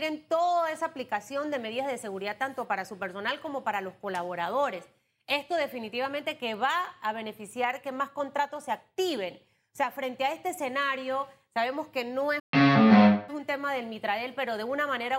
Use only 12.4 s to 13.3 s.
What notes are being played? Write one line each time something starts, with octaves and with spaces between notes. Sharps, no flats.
C#3
A2
G#2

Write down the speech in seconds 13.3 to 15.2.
un tema del Mitrael, pero de una manera